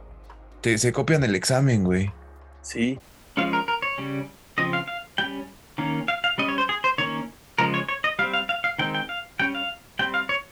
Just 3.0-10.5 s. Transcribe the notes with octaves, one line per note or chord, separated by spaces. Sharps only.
F3 G#3 C#4 F5
A#4
A#4
C#5
C#3 G3 C#4
C#3 F3 C4 D#5
F5
F5
G3 C#4 G5
D#3 A#3 C#4
F5
F5
G3 C#4 D#5
C#5
C5
G#4
C5
D#3 A#3 C#4 C#5
C#3 F3 G#3 A#4
C#5
C#5
D#5
G3 C4 F5
F5
F5
F5
D#3 G#3 C4 G5
G5
F5
G3 C#4 G5
F5
G3 C4 G5
F5
C#5